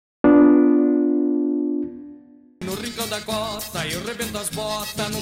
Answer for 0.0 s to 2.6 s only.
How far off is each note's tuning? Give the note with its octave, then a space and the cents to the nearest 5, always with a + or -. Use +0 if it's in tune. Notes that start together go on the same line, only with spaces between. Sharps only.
B3 +0 D4 -10 F4 +0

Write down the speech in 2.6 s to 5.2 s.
no rincão da cota, eu rebento as botas no